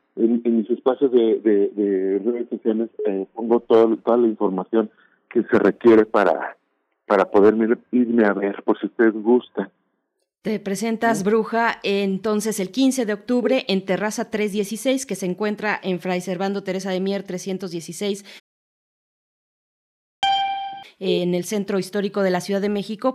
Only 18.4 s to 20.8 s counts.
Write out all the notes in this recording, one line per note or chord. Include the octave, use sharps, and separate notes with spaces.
G5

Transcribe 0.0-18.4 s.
En, en mis espacios de, de, de redes sociales eh, pongo todo, toda la información que se requiere para para poder irme a ver por si ustedes gustan te presentas Bruja entonces el 15 de octubre en Terraza 316 que se encuentra en Fray Servando Teresa de Mier 316